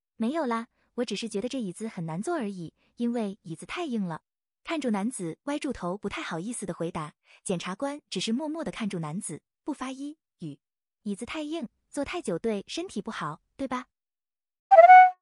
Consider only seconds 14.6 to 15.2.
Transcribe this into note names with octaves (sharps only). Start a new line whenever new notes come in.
G5
E5
F5
F#5